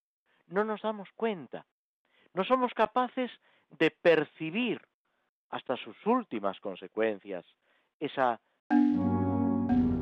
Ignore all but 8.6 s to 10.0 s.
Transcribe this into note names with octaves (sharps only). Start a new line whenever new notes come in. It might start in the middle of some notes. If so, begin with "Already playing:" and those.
B3 D4
G2 F#3 A#3 C#4
F#1 E2 B2 G3 B3